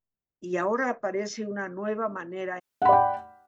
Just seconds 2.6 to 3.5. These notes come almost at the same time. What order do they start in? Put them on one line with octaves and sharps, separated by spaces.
F#5 B5 D5 G5